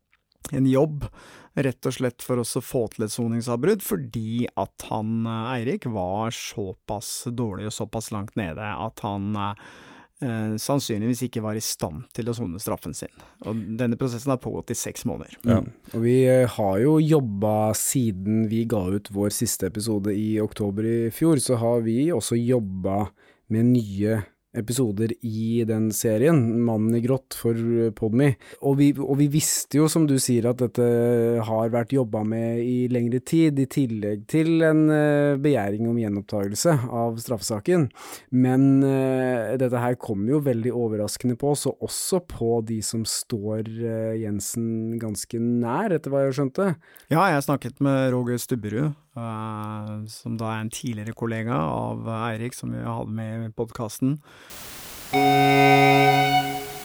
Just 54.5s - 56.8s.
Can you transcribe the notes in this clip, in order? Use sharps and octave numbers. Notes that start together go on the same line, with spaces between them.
C#3 F#5